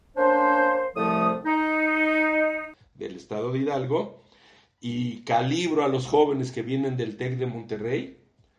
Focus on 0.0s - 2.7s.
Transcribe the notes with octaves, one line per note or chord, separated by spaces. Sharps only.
A#3 C#4 D4 C5
C2 A2 F3 A3 A4 D#6
D#4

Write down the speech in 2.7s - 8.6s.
del Estado de Hidalgo, y calibro a los jóvenes que vienen del TEC de Monterrey,